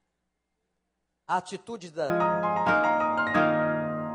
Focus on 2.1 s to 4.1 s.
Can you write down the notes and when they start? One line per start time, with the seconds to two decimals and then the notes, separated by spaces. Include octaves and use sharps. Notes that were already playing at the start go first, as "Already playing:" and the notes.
Already playing: F3 G#3 F4 D#6 G#6
2.20 A#5 D#6
2.43 G#5 C6
2.56 A#5
2.66 A#3 D#4 A#4 G#5 C6
2.83 F5 A#5
3.00 A#5 D#6
3.17 C6 F6
3.27 A#6
3.34 D#3 A#3 F4 D#6 G#6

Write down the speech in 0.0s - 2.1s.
a atitude